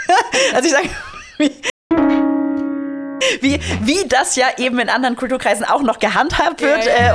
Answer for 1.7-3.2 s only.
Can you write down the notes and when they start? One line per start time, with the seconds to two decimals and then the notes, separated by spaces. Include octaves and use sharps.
1.91 E4
1.97 C#4 D#4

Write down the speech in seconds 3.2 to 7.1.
wie, wie das ja eben in anderen Kulturkreisen auch noch gehandhabt wird Ja, ja.